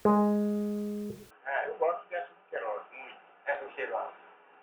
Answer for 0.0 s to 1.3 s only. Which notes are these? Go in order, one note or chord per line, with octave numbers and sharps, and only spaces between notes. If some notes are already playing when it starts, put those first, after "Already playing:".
G#3